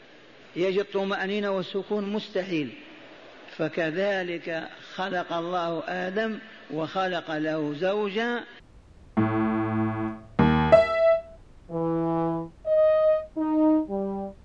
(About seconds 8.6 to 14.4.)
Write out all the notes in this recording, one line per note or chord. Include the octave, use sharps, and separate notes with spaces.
A2
D#2
E5
E3
D#5
D#4
G3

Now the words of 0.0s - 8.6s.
يجد طمأنينة والسكون مستحيل. فكذلك خلق الله آدم وخلق له زوجا